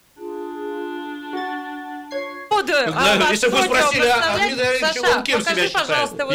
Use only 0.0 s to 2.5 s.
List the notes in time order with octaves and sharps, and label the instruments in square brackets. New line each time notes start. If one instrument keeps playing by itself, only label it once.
[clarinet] D4 [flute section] F4 G#4
[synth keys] F#4 A6
[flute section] F4 [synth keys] C#5 G#6 C7